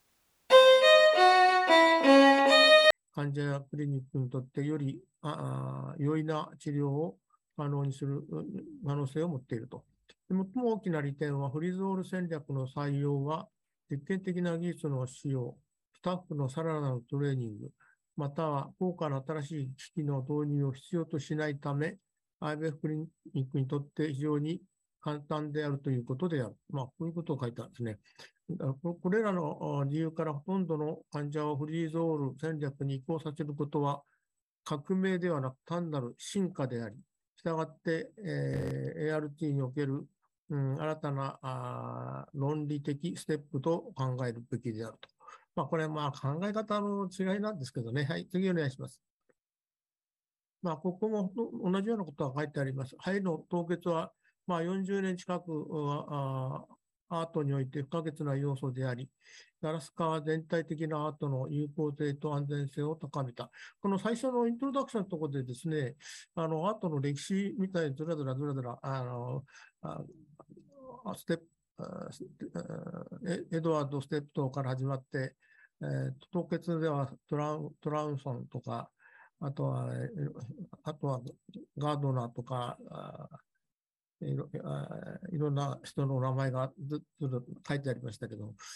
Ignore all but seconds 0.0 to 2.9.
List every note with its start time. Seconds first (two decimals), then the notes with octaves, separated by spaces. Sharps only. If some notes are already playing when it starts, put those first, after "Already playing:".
0.50 C5
0.84 D#5
1.16 F#4
1.68 E4
2.03 C#4
2.48 D#5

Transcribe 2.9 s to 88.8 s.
患者やクリニックにとってよりあ良いな治療を可能にする可能性を持っていると。最も大きな利点は、フリゾール戦略の採用は、実験的な技術の使用、スタッフのさらなるトレーニング、または高価な新しい機器の導入を必要としないため、IBF クリ ニックにとって非常に簡単であるということである。まあ、こういうことを書いたんですね。これらの理由からほとんどの患者をフリーゾール戦略に移行させることは革命ではなく単なる進化であり、したがって、えー、ART における、うん、新たなあ論理的ステップと考えるべきであると。まあ、これはまあ考え方の違いなんですけどね。はい、次お願いします。まあ、ここも同じようなことが書いてあります。肺の凍結は、まあ、40年近く あアートにおいて不可欠な要素であり、ガラス化は全体的なアートの有効性と安全性を高めた。この最初のイントロダクションのところでですね、あの、アートの歴史みたいにずらずらずらずら、あの、あステップ、エドワード・ステップトから始まって、凍結ではトラウトラウンソンとか、あとは、あとはガードナーとか、いろいろんな人の名前がずっと書いてありましたけど、